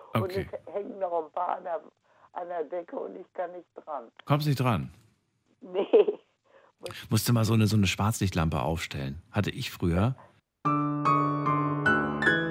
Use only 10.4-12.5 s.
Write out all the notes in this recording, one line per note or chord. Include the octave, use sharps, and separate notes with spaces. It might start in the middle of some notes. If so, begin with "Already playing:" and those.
D3 D6 E6
D3 C#6 D#6
D3 C6 D6
D2 E6 F#6
A6
E3 F#6 G#6